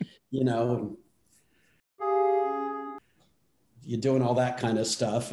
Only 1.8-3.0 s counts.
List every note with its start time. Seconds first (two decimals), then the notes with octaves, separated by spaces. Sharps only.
2.00 G4 G#4 F5
2.44 C#4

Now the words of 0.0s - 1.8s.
you know,